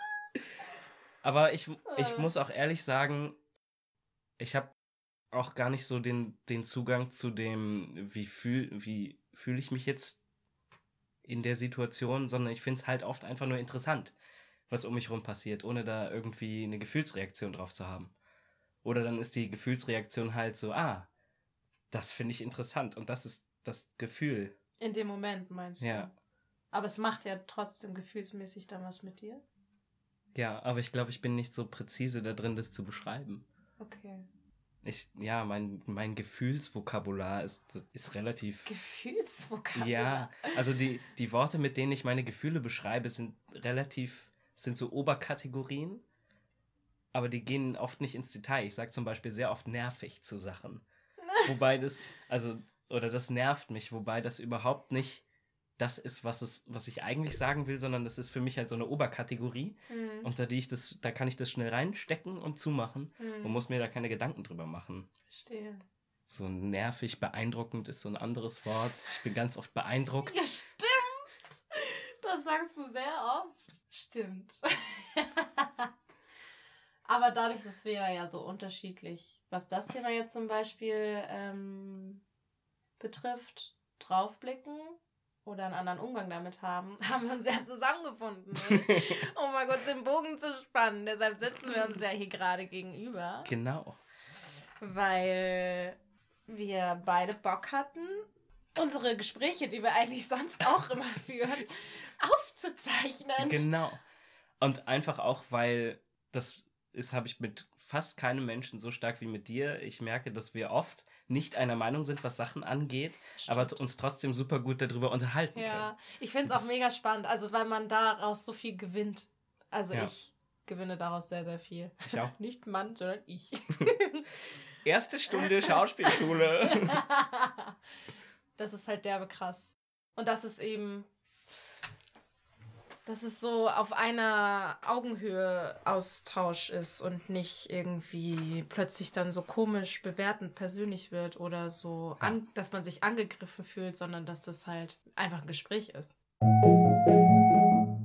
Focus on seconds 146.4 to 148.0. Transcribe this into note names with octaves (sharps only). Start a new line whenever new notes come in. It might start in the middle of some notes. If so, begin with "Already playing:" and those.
A2 F#5
F3 G#3
A2 F5
F3 G#3 F#5
A2
F3 G#3
A2